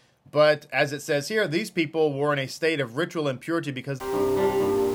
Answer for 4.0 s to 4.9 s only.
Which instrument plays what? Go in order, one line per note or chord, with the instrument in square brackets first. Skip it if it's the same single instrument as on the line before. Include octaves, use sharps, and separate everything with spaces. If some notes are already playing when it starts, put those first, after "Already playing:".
Already playing: [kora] G3 C4 G4 A#4
[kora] G2 [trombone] C3
[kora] G3 D4 F4
[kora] G2 [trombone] A#2